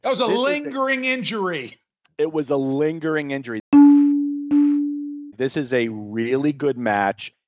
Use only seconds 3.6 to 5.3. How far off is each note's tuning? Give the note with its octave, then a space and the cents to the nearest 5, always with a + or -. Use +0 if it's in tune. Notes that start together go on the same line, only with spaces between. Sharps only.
D4 -40
D4 -25